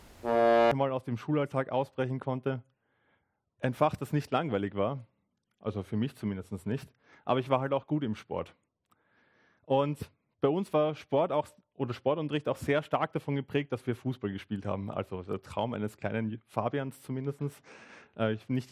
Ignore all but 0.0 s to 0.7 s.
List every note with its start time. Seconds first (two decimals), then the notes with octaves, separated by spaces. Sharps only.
0.25 A#2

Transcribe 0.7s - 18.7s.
einmal aus dem Schulalltag ausbrechen konnte. Ein Fach, das nicht langweilig war, also für mich zumindest nicht, aber ich war halt auch gut im Sport. Und bei uns war Sport auch oder Sportunterricht auch sehr stark davon geprägt, dass wir Fußball gespielt haben. Also der Traum eines kleinen Fabians zumindest. Äh, nicht